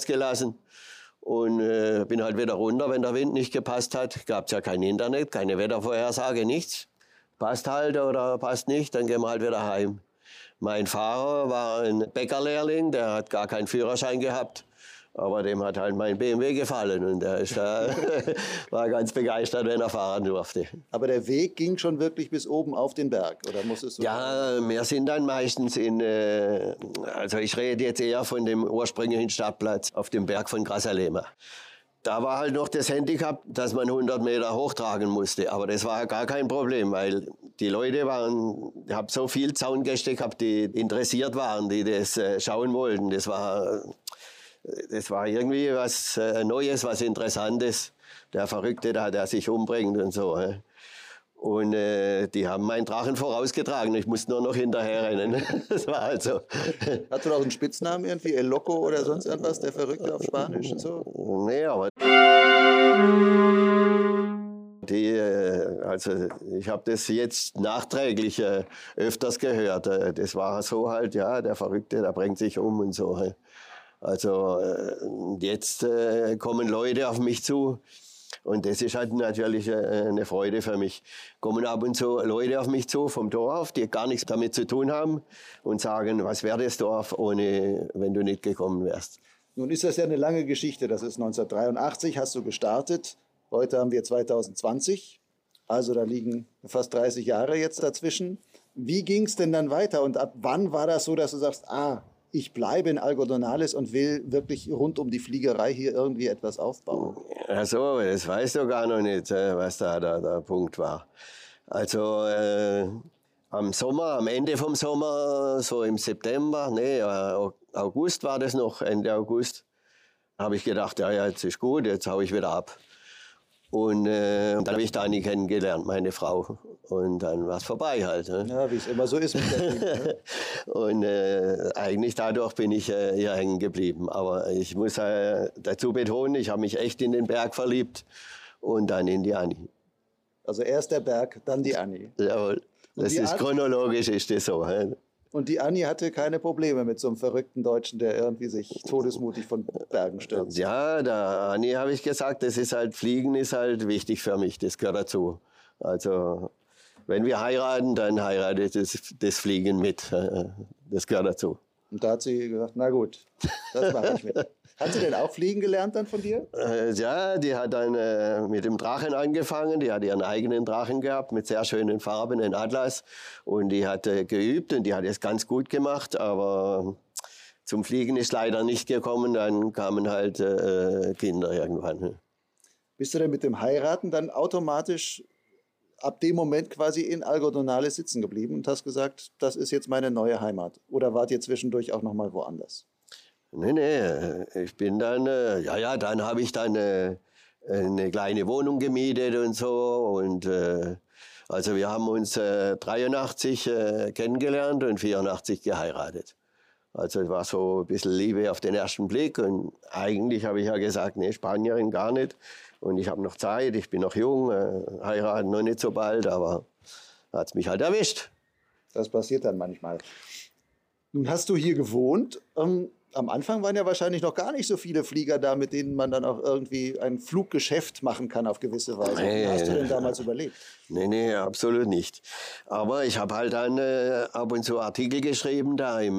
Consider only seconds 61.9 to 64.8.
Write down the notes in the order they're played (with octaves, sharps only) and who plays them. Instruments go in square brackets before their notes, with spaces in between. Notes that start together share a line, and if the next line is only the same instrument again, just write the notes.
[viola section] C4 F5 F#5 [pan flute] G4
[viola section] G#3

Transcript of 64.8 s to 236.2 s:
die, äh, also ich habe das jetzt nachträglich äh, öfters gehört. Äh, das war so halt, ja, der Verrückte, der bringt sich um und so. Also äh, jetzt äh, kommen Leute auf mich zu. Und das ist halt natürlich äh, eine Freude für mich. Kommen ab und zu Leute auf mich zu vom Dorf, die gar nichts damit zu tun haben und sagen, was wäre das Dorf, ohne, wenn du nicht gekommen wärst. Nun ist das ja eine lange Geschichte. Das ist 1983, hast du gestartet. Heute haben wir 2020. Also da liegen fast 30 Jahre jetzt dazwischen. Wie ging es denn dann weiter und ab wann war das so, dass du sagst, ah, ich bleibe in Algodonales und will wirklich rund um die Fliegerei hier irgendwie etwas aufbauen. Ach so, das weißt du gar noch nicht, äh, was da der, der Punkt war. Also äh, am Sommer, am Ende vom Sommer, so im September, nee, äh, August war das noch, Ende August, habe ich gedacht, ja, ja, jetzt ist gut, jetzt hau ich wieder ab. Und, äh, dann habe ich Dani kennengelernt, meine Frau. Und dann war es vorbei halt. Ne? Ja, wie es immer so ist mit der Team, ne? Und äh, eigentlich dadurch bin ich äh, hier hängen geblieben. Aber ich muss äh, dazu betonen, ich habe mich echt in den Berg verliebt und dann in die Anni. Also erst der Berg, dann die Anni. Jawohl. Das ist chronologisch, ist das so. He? Und die Anni hatte keine Probleme mit so einem verrückten Deutschen, der irgendwie sich todesmutig von Bergen stürzt. Ja, der Anni habe ich gesagt, das ist halt, Fliegen ist halt wichtig für mich, das gehört dazu. Also, wenn wir heiraten, dann heiratet das, das Fliegen mit. Das gehört dazu. Und da hat sie gesagt, na gut, das mache ich mit. Hat sie denn auch fliegen gelernt dann von dir? Äh, ja, die hat dann äh, mit dem Drachen angefangen. Die hat ihren eigenen Drachen gehabt mit sehr schönen Farben, in Atlas. Und die hat äh, geübt und die hat es ganz gut gemacht. Aber zum Fliegen ist leider nicht gekommen. Dann kamen halt äh, Kinder irgendwann. Bist du denn mit dem Heiraten dann automatisch ab dem Moment quasi in Algodonale sitzen geblieben und hast gesagt, das ist jetzt meine neue Heimat? Oder wart ihr zwischendurch auch noch mal woanders? Nee, nee, ich bin dann, äh, ja, ja, dann habe ich dann äh, eine kleine Wohnung gemietet und so und äh, also wir haben uns äh, 83 äh, kennengelernt und 84 geheiratet. Also es war so ein bisschen Liebe auf den ersten Blick und eigentlich habe ich ja gesagt, nee, Spanierin gar nicht. Und ich habe noch Zeit, ich bin noch jung, äh, heiraten noch nicht so bald, aber hat es mich halt erwischt. Das passiert dann manchmal. Nun hast du hier gewohnt. Ähm, am Anfang waren ja wahrscheinlich noch gar nicht so viele Flieger da, mit denen man dann auch irgendwie ein Fluggeschäft machen kann auf gewisse Weise. Nee, Wie hast du denn damals überlebt? Nee, nee, absolut nicht. Aber ich habe halt dann äh, ab und zu Artikel geschrieben da im